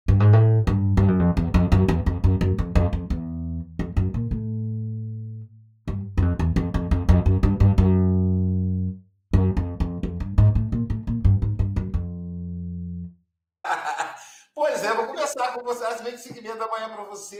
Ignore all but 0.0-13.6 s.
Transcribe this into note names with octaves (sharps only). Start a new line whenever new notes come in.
G2
G#2
A2
G2
G2
F#2
F2
E2
F2
F#2
E2
F2
F#2
F#2
F2
F2
F2
E2
F2
F#2
A#2
A2
G2
F#2
F2
E2
F2
F2
F2
F2
F#2
G2
G2
F#2
F#2
F2
F2
F2
G2
G#2
A2
A#2
A2
A#2
G2
G#2
G2
F#2
F2